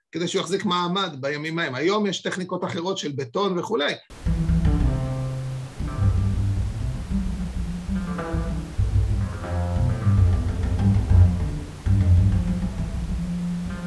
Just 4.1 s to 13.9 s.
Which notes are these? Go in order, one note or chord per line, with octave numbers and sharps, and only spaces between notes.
E3
E3
D3
C3
D3
C3
G2
F2
G2
G2
A2
C3
E3
G3
F3
E3
F3
G3
F3
D3
E3
E3
D3
A2
A2
G2
F2
E2
F2
B2
A2
G2
F2
E2
F2
F2
G2
E2
F2
D3
G2
F2
G2
F3
F3
E3
E3
E3
F3
G3
F3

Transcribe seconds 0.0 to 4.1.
כדי שהוא יחזיק מעמד בימים ההם. היום יש טכניקות אחרות של בטון וכולי,